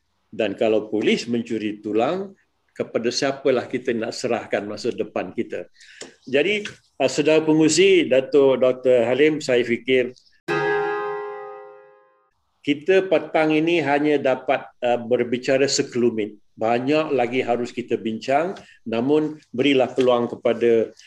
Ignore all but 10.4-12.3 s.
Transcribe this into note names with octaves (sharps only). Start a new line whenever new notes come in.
G4 G#4 A#4 C5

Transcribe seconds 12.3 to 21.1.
kita petang ini hanya dapat uh, berbicara sekelumit. Banyak lagi harus kita bincang, namun berilah peluang kepada